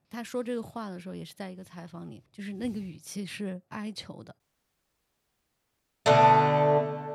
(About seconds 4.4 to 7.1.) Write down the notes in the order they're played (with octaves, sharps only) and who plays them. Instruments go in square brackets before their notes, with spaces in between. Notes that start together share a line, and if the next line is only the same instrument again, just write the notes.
[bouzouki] B2 D3 A3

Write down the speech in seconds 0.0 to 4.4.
他说这个话的时候，也是在一个采访里，就是那个语气是哀求的。